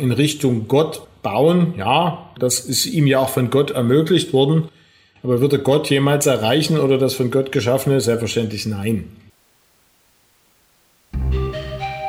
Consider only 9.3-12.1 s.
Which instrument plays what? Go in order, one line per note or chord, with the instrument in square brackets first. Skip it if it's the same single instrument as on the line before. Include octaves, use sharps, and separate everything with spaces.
[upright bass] C2
[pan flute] G4
[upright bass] C2 [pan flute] D#5
[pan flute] G5